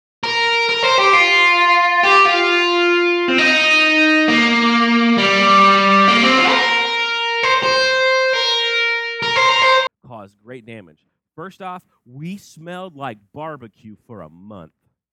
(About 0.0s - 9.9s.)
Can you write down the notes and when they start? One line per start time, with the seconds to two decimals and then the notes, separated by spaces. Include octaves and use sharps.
0.24 A#4
0.69 A#4
0.83 C5
0.98 G4
1.13 F4
2.04 G4
2.26 F4
3.28 C4
3.38 D#4
4.28 A#3
5.18 G3
6.08 A#3
6.23 C4
6.38 F4
6.49 C5
6.53 A#4
7.43 C5
7.63 C5
8.33 A#4
9.22 A#4
9.36 C5
9.49 A#4
9.62 C5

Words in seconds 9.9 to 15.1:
caused great damage. First off, we smelled like barbecue for a month.